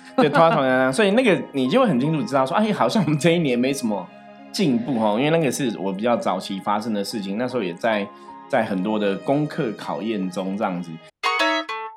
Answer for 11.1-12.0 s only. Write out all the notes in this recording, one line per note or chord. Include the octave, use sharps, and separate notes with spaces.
G#4 A#4 F#5 C#6
D#4 C#5 E5
A3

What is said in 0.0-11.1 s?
对，抽到同样一张，所以那个你就会很清楚知道说，哎，好像我们这一年没什么进步哦，因为那个是我比较早期发生的事情，那时候也在在很多的功课考验中这样子。